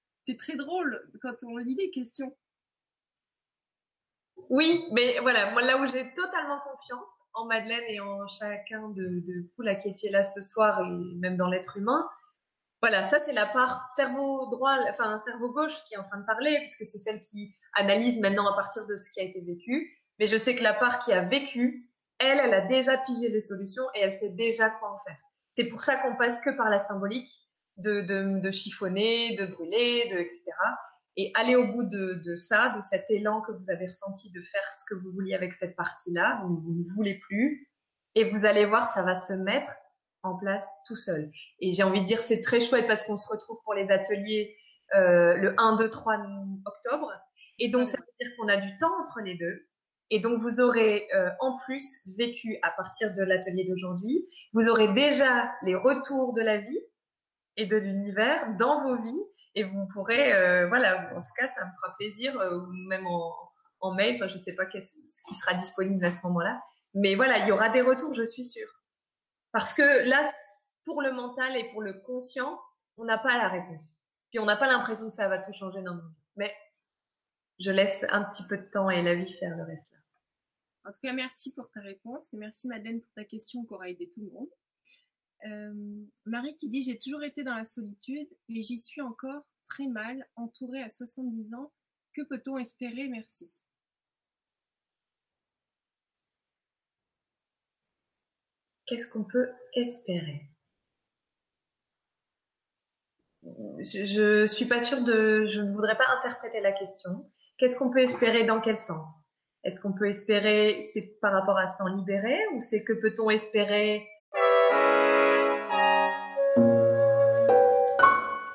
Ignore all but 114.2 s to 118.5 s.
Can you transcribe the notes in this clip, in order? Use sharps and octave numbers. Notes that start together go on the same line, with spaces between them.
G4 B4 C#5 D5 E5
G#3 C#4 E4 G#4 A#4 B4
G3 C#4 D#5 G#5 A#5
C#5
A#2
B4 G5
C#6 F#6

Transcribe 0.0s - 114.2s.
C'est très drôle quand on lit les questions. Oui, mais voilà, moi là où j'ai totalement confiance en Madeleine et en chacun de, de vous là qui étiez là ce soir et même dans l'être humain, voilà, ça c'est la part cerveau droit, enfin cerveau gauche qui est en train de parler puisque c'est celle qui analyse maintenant à partir de ce qui a été vécu. Mais je sais que la part qui a vécu, elle, elle a déjà pigé les solutions et elle sait déjà quoi en faire. C'est pour ça qu'on passe que par la symbolique de, de, de chiffonner, de brûler, de etc et aller au bout de, de, ça, de cet élan que vous avez ressenti de faire ce que vous vouliez avec cette partie-là, vous, vous ne voulez plus, et vous allez voir, ça va se mettre en place tout seul. Et j'ai envie de dire, c'est très chouette parce qu'on se retrouve pour les ateliers euh, le 1, 2, 3 octobre, et donc ça veut dire qu'on a du temps entre les deux. Et donc vous aurez euh, en plus vécu à partir de l'atelier d'aujourd'hui, vous aurez déjà les retours de la vie et de l'univers dans vos vies et vous pourrez, euh, voilà, en tout cas, ça me fera plaisir, euh, même en, en mail, enfin, je sais pas ce qui sera disponible à ce moment-là, mais voilà, il y aura des retours, je suis sûre. Parce que là, pour le mental et pour le conscient, on n'a pas la réponse. Puis on n'a pas l'impression que ça va tout changer dans nos vies. Mais je laisse un petit peu de temps et la vie faire le reste là. En tout cas, merci pour ta réponse et merci Madeleine pour ta question qui aura aidé tout le monde. Euh, Marie qui dit j'ai toujours été dans la solitude et j'y suis encore très mal, entourée à 70 ans. Que peut-on espérer? Merci. Qu'est-ce qu'on peut espérer? Je, ne suis pas sûre de, je ne voudrais pas interpréter la question. Qu'est-ce qu'on peut espérer? Dans quel sens? Est-ce qu'on peut espérer, c'est par rapport à s'en libérer ou c'est que peut-on espérer